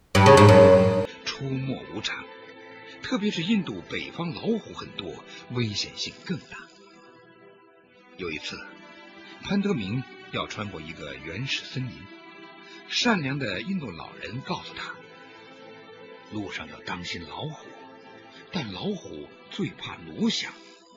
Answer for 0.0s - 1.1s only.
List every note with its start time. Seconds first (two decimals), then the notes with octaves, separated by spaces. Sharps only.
0.15 G2
0.26 C#3
0.37 G#2
0.49 F#2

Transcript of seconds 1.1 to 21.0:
出没无常。特别是印度北方老虎很多，危险性更大。有一次，潘德明要穿过一个原始森林，善良的印度老人告诉他，路上要当心老虎，但老虎最怕锣响。